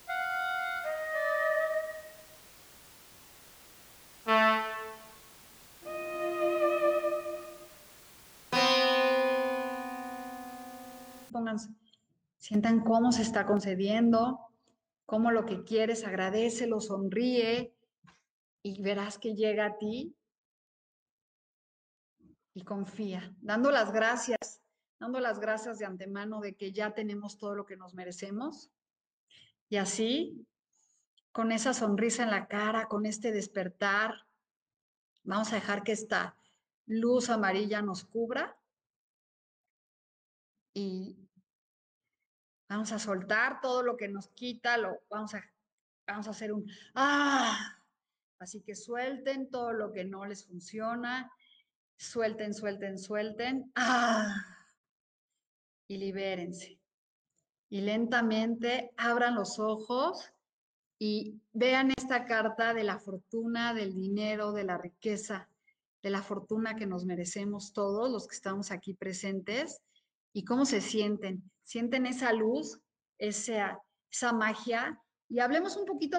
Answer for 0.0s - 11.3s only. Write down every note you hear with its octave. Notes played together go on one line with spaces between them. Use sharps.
F5 F#5
D#5
D5
A3
F4 D#5
B3 C4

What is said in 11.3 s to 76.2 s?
pongan, sientan cómo se está concediendo, cómo lo que quieres, agradecelo, sonríe y verás que llega a ti y confía, dando las gracias, dando las gracias de antemano de que ya tenemos todo lo que nos merecemos. Y así con esa sonrisa en la cara, con este despertar. Vamos a dejar que esta luz amarilla nos cubra y vamos a soltar todo lo que nos quita, lo vamos a vamos a hacer un ah. Así que suelten todo lo que no les funciona. Suelten, suelten, suelten. Ah. Y libérense. Y lentamente abran los ojos y vean esta carta de la fortuna, del dinero, de la riqueza, de la fortuna que nos merecemos todos los que estamos aquí presentes y cómo se sienten. Sienten esa luz, esa, esa magia. Y hablemos un poquito